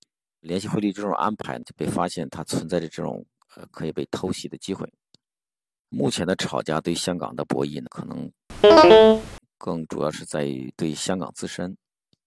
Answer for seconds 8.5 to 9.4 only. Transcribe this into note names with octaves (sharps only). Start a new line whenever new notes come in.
G#3
E4
D#4
F3
A3